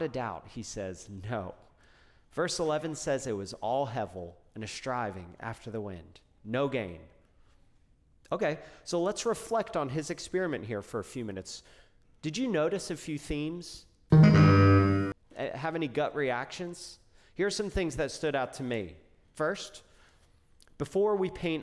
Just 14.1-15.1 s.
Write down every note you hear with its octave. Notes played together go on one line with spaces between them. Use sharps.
D#3
G#3
G2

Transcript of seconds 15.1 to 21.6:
Eh, have any gut reactions? Here are some things that stood out to me. First, before we paint